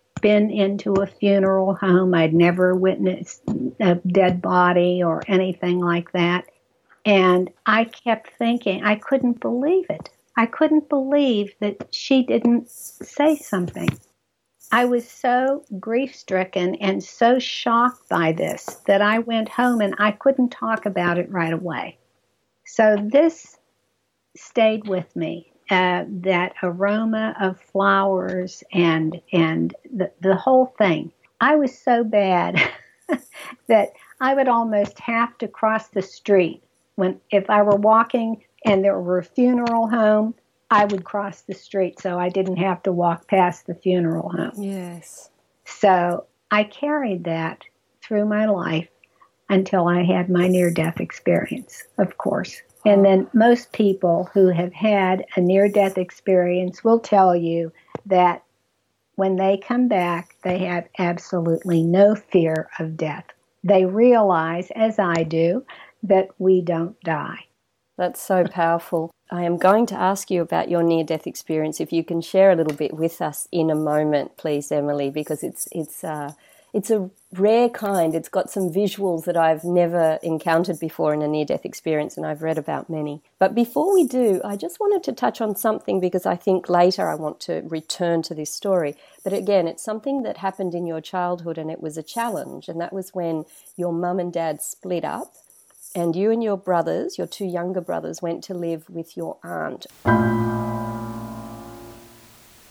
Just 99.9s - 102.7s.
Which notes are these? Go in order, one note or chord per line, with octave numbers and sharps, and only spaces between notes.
A1 A#2 F4 B5 G6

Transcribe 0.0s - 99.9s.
been into a funeral home. I'd never witnessed a dead body or anything like that. And I kept thinking, I couldn't believe it. I couldn't believe that she didn't say something. I was so grief stricken and so shocked by this that I went home and I couldn't talk about it right away. So this stayed with me. Uh, that aroma of flowers and and the, the whole thing. I was so bad that I would almost have to cross the street when if I were walking and there were a funeral home, I would cross the street so I didn't have to walk past the funeral home. Yes. So I carried that through my life until I had my near death experience, of course. And then most people who have had a near death experience will tell you that when they come back, they have absolutely no fear of death. They realize, as I do, that we don't die. That's so powerful. I am going to ask you about your near death experience. If you can share a little bit with us in a moment, please, Emily, because it's it's uh, it's a rare kind. It's got some visuals that I've never encountered before in a near death experience, and I've read about many. But before we do, I just wanted to touch on something because I think later I want to return to this story. But again, it's something that happened in your childhood, and it was a challenge, and that was when your mum and dad split up and you and your brothers, your two younger brothers, went to live with your aunt,